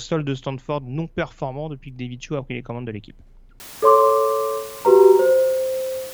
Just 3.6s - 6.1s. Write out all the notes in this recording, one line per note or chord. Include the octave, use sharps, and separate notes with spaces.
A4 C#5 C6 D6
F#4 G4 B4 A#5
C5